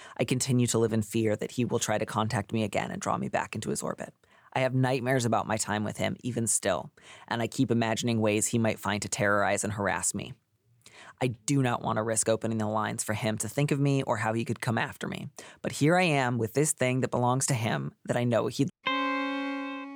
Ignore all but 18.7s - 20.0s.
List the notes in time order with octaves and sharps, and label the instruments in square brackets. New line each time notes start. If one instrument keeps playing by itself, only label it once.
[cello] C#4 [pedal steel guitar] C5